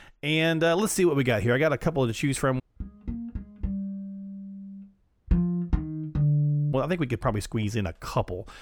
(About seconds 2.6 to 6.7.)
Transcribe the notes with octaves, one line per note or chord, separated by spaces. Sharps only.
G#3
A#3
G#3
G3
F3
D#3
D3